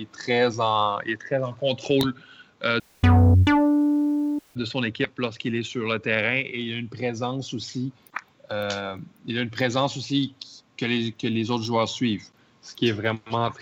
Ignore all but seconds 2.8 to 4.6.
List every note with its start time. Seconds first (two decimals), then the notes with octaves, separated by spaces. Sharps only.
3.03 F#2 B3
3.47 D4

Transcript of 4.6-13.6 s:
de son équipe lorsqu'il est sur le terrain et il a une présence aussi, il a une présence aussi que les, que les autres joueurs suivent. Ce qui est vraiment